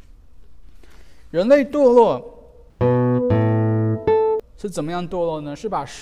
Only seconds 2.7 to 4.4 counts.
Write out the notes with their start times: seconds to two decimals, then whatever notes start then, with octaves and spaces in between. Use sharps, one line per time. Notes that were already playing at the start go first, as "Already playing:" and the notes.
2.81 B2
3.30 A2
4.07 A4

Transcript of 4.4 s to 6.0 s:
是怎么样堕落呢？是把